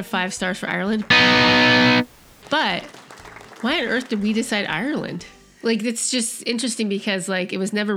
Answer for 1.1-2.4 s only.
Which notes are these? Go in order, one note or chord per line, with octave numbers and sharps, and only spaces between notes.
B3 D#4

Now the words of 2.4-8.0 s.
But why on earth did we decide Ireland? Like, it's just interesting because like it was never